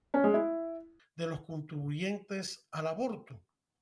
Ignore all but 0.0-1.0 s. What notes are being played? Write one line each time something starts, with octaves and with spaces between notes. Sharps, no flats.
C#4
G#3
E4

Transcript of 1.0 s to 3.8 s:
de los contribuyentes al aborto.